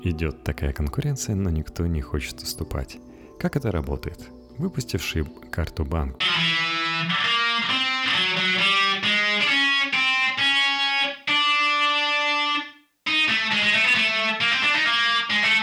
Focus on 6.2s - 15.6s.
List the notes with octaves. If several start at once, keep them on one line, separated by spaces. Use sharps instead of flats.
F#3
F3
E3
A#3
C4
F#3
F#3
G3
G#3
D4
C#4
C4
C#4
D4
D#4
A3
G#3
G#3
A3
B3
A3
A#3
C4
D4
D#4
A#3
G#3
A3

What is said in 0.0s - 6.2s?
идет такая конкуренция, но никто не хочет уступать. Как это работает? Выпустивший карту банк